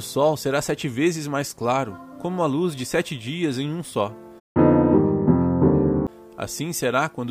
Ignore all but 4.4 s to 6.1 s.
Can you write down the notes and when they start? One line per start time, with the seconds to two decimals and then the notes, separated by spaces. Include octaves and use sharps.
4.56 F2 D3 F3 B3 D#4
4.92 G#2 D#3 G3
5.27 F2 C3 F3
5.61 D#2 D3 G3 C4